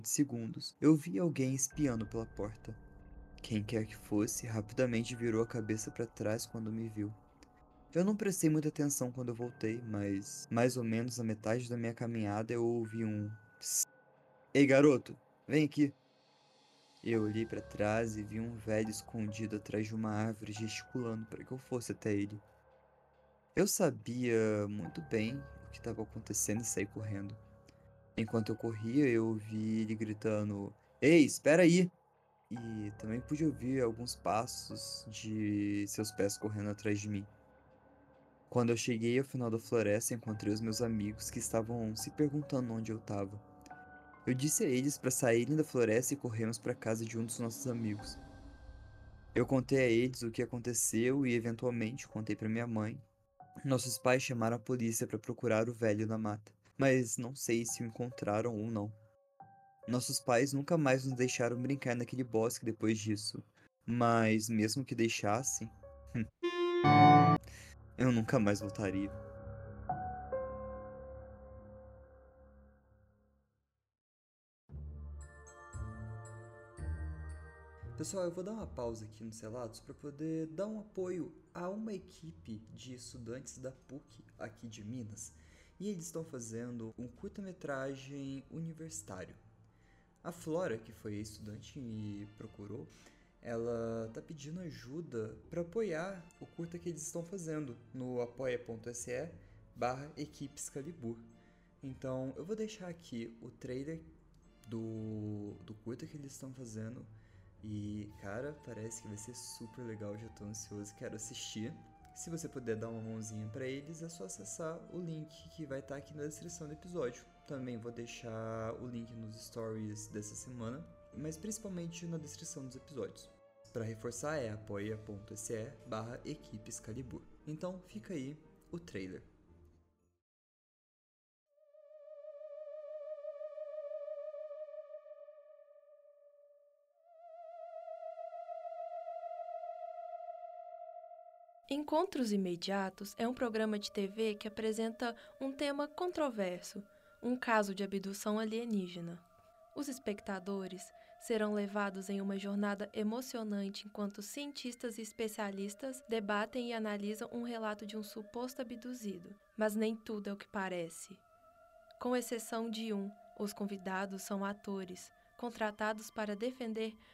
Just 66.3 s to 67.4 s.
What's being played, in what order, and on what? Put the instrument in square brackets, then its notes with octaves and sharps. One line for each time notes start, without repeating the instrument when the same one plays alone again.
[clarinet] F4
[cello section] A2 E3 C#4 [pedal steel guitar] D3 [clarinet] F#5 [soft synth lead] D6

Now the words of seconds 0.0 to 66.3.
de segundos, eu vi alguém espiando pela porta. Quem quer que fosse, rapidamente virou a cabeça para trás quando me viu. Eu não prestei muita atenção quando eu voltei, mas mais ou menos na metade da minha caminhada eu ouvi um. Ei, garoto, vem aqui. Eu olhei para trás e vi um velho escondido atrás de uma árvore gesticulando para que eu fosse até ele. Eu sabia muito bem que estava acontecendo e saí correndo. Enquanto eu corria, eu ouvi ele gritando: Ei, espera aí! E também pude ouvir alguns passos de seus pés correndo atrás de mim. Quando eu cheguei ao final da floresta, encontrei os meus amigos que estavam se perguntando onde eu estava. Eu disse a eles para saírem da floresta e corrermos para casa de um dos nossos amigos. Eu contei a eles o que aconteceu e eventualmente contei para minha mãe. Nossos pais chamaram a polícia para procurar o velho na mata, mas não sei se o encontraram ou não. Nossos pais nunca mais nos deixaram brincar naquele bosque depois disso, mas mesmo que deixassem,